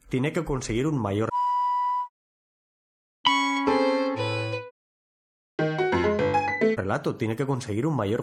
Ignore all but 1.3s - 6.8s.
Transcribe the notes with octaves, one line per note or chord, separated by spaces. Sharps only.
B5
C#4 B5 C#6
C4 G#4 A4 C5
A2 B4
D#3
F#4
F2
G#3
G1
G#5
B6
A3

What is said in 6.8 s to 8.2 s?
relato, tiene que conseguir un mayor